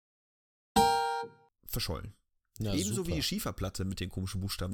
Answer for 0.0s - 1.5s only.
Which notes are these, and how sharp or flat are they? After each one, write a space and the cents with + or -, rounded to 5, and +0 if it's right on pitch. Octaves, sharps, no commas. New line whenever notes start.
A#4 +0 G5 +15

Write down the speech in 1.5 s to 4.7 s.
verschollen. Na, Ebenso super. wie die Schieferplatte mit den komischen Buchstaben.